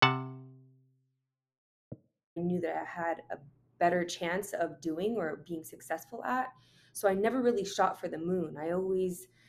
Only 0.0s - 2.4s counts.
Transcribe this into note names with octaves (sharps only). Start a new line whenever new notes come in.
C3 F#5 A5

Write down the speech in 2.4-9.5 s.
knew that I had a better chance of doing or being successful at. So I never really shot for the moon. I always